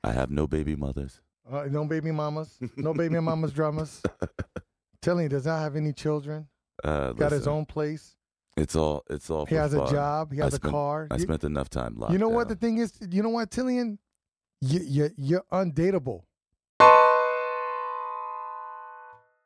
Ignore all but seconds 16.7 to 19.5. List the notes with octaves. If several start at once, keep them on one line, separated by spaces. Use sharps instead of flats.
B4 D#5 A5 C6 C#6